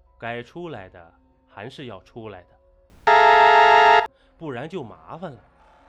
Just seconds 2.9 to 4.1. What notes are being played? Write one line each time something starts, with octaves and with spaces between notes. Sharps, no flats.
G#4 A4 E5 F5 A#5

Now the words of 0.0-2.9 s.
：“该出来的还是要出来的，